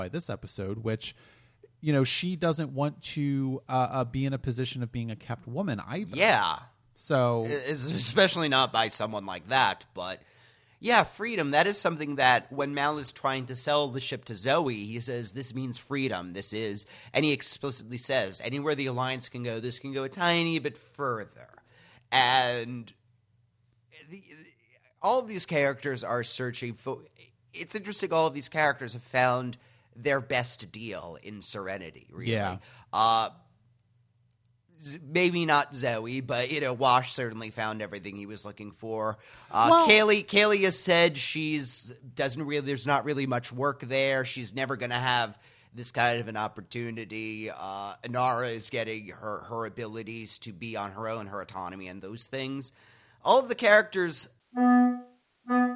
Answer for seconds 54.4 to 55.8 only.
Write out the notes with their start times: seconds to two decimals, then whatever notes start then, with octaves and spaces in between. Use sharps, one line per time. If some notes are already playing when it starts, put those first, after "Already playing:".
54.55 B3
55.47 B3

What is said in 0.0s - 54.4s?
by this episode, which, you know, she doesn't want to uh, uh, be in a position of being a kept woman either. yeah, So especially not by someone like that. But yeah, freedom. That is something that when Mal is trying to sell the ship to Zoe, he says this means freedom. This is, and he explicitly says anywhere the alliance can go, this can go a tiny bit further. And the, all of these characters are searching for. It's interesting. All of these characters have found their best deal in Serenity. Really, Yeah. Uh, maybe not Zoe, but you know, Wash certainly found everything he was looking for. Uh, Well- Kaylee, Kaylee has said she's doesn't really. There's not really much work there. She's never going to have this kind of an opportunity. Uh, Inara is getting her her abilities to be on her own, her autonomy, and those things. All of the characters